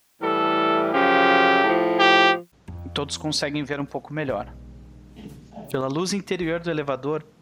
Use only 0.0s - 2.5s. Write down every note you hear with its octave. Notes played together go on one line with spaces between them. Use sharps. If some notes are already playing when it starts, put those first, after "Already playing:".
A2 E3 G3 A4
F#2 C#3 F3 G4
A2 F3
G4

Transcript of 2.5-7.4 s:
e todos conseguem ver um pouco melhor. Pela luz interior do elevador